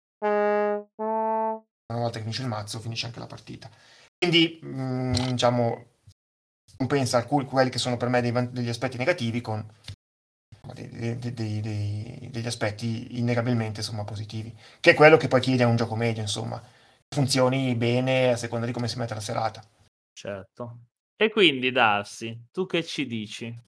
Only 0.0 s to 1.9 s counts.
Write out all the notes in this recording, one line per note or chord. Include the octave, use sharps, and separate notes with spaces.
G#3
A3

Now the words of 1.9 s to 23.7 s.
Una volta che finisce il mazzo finisce anche la partita. Quindi mh, diciamo compensa alcuni quelli che sono per me dei, degli aspetti negativi con dei, dei, dei, degli aspetti innegabilmente insomma, positivi, che è quello che poi chiede a un gioco medio, insomma, funzioni bene a seconda di come si mette la serata. Certo. E quindi, Darsi, tu che ci dici?